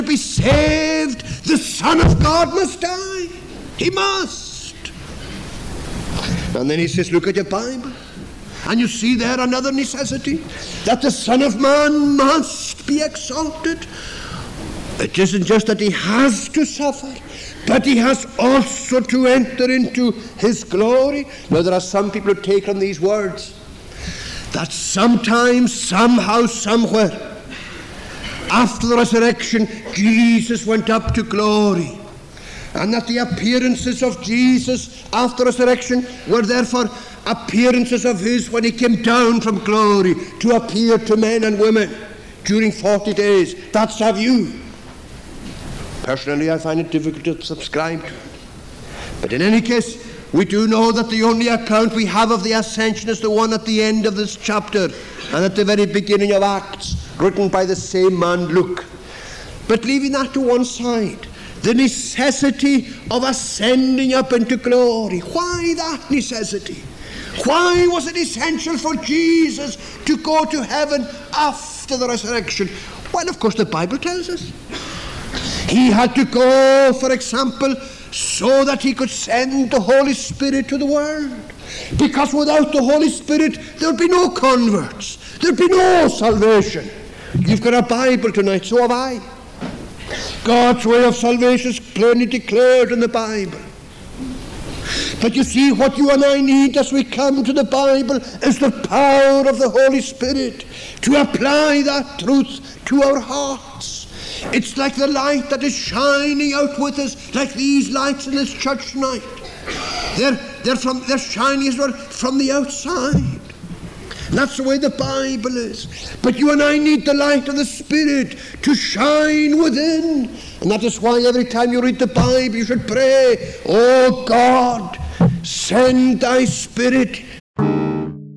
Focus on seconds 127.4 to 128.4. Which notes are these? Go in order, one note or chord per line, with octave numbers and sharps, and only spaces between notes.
D#2 D3 G#3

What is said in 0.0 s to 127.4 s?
be saved, the Son of God must die. He must. And then he says, Look at your Bible. And you see there another necessity that the Son of Man must be exalted. It isn't just that he has to suffer, but he has also to enter into his glory. Now, there are some people who take on these words that sometimes, somehow, somewhere, after the resurrection, Jesus went up to glory. And that the appearances of Jesus after resurrection were therefore appearances of his when he came down from glory to appear to men and women during 40 days. That's our view. Personally, I find it difficult to subscribe to it. But in any case, we do know that the only account we have of the ascension is the one at the end of this chapter and at the very beginning of Acts, written by the same man, Luke. But leaving that to one side, the necessity of ascending up into glory. Why that necessity? Why was it essential for Jesus to go to heaven after the resurrection? Well, of course, the Bible tells us. He had to go, for example, so that he could send the Holy Spirit to the world. Because without the Holy Spirit, there'd be no converts, there'd be no salvation. You've got a Bible tonight, so have I. God's way of salvation is plainly declared in the Bible. But you see, what you and I need as we come to the Bible is the power of the Holy Spirit to apply that truth to our hearts. It's like the light that is shining out with us, like these lights in this church tonight. They're, they're, from, they're shining as well from the outside. That's the way the Bible is. But you and I need the light of the Spirit to shine within. And that is why every time you read the Bible, you should pray, Oh God, send thy Spirit